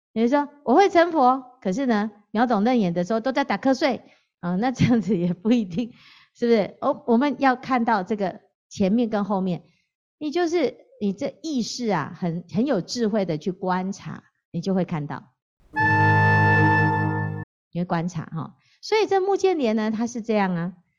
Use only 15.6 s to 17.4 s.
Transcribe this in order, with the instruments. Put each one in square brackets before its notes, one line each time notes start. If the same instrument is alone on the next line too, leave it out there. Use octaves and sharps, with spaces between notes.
[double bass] G#2 D#3 [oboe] A5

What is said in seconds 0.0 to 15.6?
比如说我会成佛，可是呢，秒懂楞严的时候都在打瞌睡啊，那这样子也不一定。是不是？哦，我们要看到这个前面跟后面，你就是你这意识啊，很很有智慧的去观察，你就会看到，